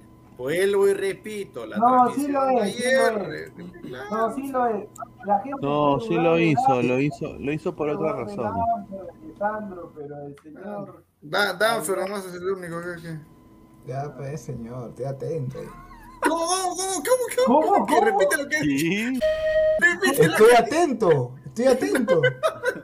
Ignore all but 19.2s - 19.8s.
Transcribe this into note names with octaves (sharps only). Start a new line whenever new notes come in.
D#5